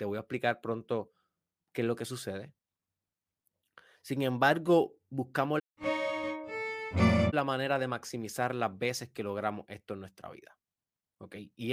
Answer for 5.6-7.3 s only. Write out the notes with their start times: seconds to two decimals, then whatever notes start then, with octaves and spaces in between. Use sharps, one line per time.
5.82 D#4 C#5
6.48 A4
6.94 F2 A2 E3 F#3 A#3 D5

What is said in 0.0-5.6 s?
voy a explicar pronto qué es lo que sucede. Sin embargo, buscamos